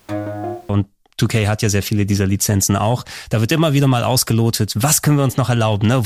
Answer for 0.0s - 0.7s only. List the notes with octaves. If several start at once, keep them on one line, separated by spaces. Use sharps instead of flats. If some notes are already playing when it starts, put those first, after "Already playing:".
G#2 D#4
D#4
F4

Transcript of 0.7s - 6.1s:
und 2K hat ja sehr viele dieser Lizenzen auch. Da wird immer wieder mal ausgelotet, was können wir uns noch erlauben, ne?